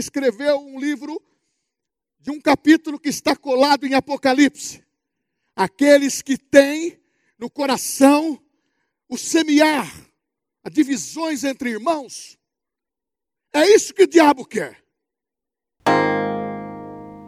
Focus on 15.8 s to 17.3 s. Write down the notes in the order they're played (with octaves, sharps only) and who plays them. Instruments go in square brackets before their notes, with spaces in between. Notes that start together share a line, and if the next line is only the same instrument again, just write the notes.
[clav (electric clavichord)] G#2 D#3 G#3 C4 F4 [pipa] A#3